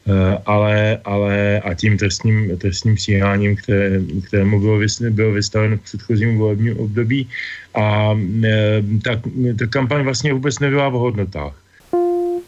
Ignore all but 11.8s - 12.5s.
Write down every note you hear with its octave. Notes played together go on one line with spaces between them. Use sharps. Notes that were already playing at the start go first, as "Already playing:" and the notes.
F4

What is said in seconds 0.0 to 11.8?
ale, ale a tím trestním, trestním stíháním, které, kterému bylo, bylo vystaveno v předchozím volebním období. A eh, ta, ta kampaň vlastně vůbec nebyla o hodnotách.